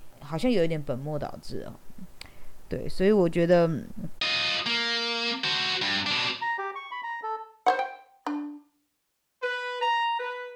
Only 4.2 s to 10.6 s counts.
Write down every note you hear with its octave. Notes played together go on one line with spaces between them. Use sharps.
F4 D#5
A#3
F#4 C5
G2
B2 D4
A#5
G4
C#6
B5
A#5
A4
C5 C#5 F#5
G5
D4
B4
A#5
B4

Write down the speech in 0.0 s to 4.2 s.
好像有一点本末倒置哦。对，所以我觉得，